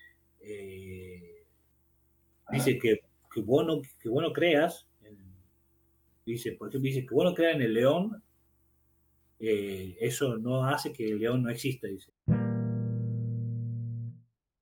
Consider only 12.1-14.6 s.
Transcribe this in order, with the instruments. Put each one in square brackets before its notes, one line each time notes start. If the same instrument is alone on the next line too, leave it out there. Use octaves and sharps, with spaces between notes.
[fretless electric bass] A#2 E3 G3 A#3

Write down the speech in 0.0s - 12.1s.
eh, dice que, que, vos no, que creas, dice, por ejemplo, dice que vos no creas en el león, eh, eso no hace que el león no exista, dice.